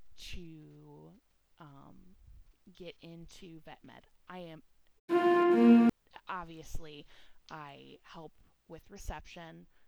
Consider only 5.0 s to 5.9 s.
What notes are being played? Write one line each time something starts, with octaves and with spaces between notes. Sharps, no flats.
F4
A#3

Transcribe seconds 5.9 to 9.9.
obviously I help with reception